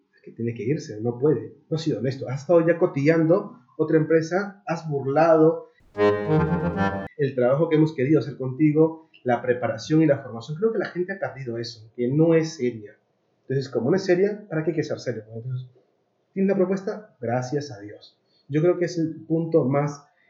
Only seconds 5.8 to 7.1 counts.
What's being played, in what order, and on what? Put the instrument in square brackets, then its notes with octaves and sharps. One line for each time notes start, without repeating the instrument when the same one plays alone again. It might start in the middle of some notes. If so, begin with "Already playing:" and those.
[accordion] G#2 G#3
D#3
F2 F3
F2 F3
F2 F3
G2 G3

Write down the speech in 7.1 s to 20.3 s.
el trabajo que hemos querido hacer contigo, la preparación y la formación. Creo que la gente ha perdido eso, que no es seria. Entonces, como no es seria, ¿para qué hay que ser serio? Entonces, ¿tiene una propuesta? Gracias a Dios. Yo creo que es el punto más